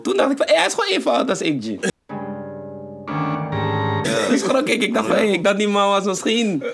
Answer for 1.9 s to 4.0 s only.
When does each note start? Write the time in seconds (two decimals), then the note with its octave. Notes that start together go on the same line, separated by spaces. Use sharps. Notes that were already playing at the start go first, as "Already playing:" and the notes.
2.09 G2 C#3 G#3
3.08 D2 D#3 E3 C#4 D4
3.52 G#2 C#4 G4 A5 A#5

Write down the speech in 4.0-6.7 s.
Dus schrok ik. Ik dacht van, hey, ik dacht die man was misschien...